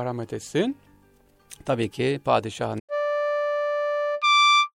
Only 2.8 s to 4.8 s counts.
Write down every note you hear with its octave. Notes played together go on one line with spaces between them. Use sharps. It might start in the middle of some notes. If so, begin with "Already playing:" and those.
D5
D6